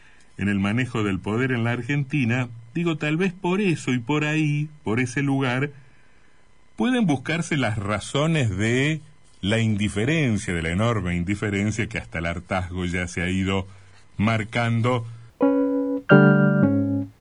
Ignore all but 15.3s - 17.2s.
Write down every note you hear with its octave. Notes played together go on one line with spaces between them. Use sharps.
C#4 B4
D3 G3 A3 D5 F6 G6
G#2 C#4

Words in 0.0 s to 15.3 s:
en el manejo del poder en la Argentina, digo, tal vez por eso y por ahí, por ese lugar, pueden buscarse las razones de la indiferencia, de la enorme indiferencia que hasta el hartazgo ya se ha ido marcando